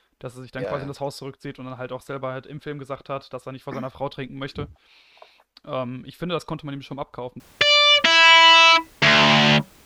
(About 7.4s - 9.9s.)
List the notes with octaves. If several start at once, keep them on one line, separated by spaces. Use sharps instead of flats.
D5
E4
D2